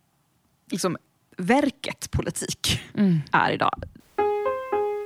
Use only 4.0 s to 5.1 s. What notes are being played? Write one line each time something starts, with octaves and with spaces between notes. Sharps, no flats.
G#4
C5
G#4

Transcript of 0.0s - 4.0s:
liksom, verket politik Mm. är idag.